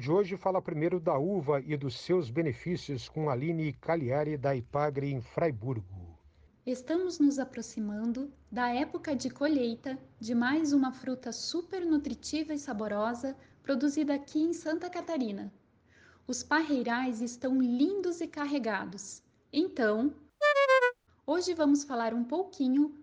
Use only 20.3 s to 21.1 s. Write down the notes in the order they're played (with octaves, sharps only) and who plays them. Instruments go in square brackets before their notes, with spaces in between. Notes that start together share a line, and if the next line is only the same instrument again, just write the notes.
[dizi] D5
C#5
C5
B4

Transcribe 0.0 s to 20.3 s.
de hoje fala primeiro da uva e dos seus benefícios com Aline Cagliari da Ipagre em Fraiburgo. Estamos nos aproximando da época de colheita de mais uma fruta super nutritiva e saborosa produzida aqui em Santa Catarina. Os parreirais estão lindos e carregados. Então,